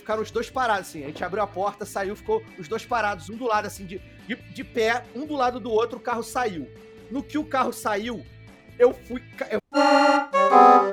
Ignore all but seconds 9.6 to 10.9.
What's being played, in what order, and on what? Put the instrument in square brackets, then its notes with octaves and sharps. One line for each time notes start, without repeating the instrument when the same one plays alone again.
[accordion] C#4 D4 F6
[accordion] G3 [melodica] C#5
[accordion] G3 [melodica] B3 C4 G#4